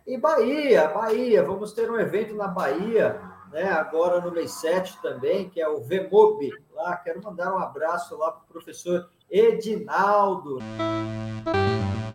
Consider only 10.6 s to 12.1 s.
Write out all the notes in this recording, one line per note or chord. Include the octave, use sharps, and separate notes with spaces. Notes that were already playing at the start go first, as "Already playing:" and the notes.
Already playing: A2
E4
E4
G2 G4
A2
G2
A2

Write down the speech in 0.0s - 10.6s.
E Bahia, Bahia, vamos ter um evento na Bahia, né? Agora no mês 7 também, que é o VMOB, lá, quero mandar um abraço lá para o professor Edinaldo,